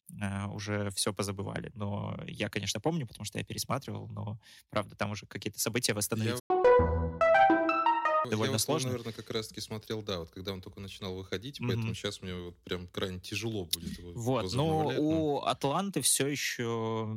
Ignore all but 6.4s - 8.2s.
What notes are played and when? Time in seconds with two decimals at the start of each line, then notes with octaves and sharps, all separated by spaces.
6.50 F#4
6.64 B4
6.79 E2
7.21 E5
7.34 G5
7.50 E4
7.69 E6
7.86 A#5
8.05 D#5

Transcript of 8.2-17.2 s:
я, довольно я сложно. Я, наверное, как раз-таки смотрел, да, вот когда он только начинал выходить, mm-hmm. поэтому сейчас мне вот прям крайне тяжело будет его Вот, но у Атланты все еще